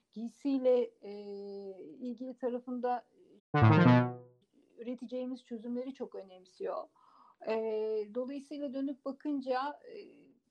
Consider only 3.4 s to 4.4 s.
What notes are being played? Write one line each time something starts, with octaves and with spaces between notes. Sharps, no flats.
D3
A2
D#3
F3
B2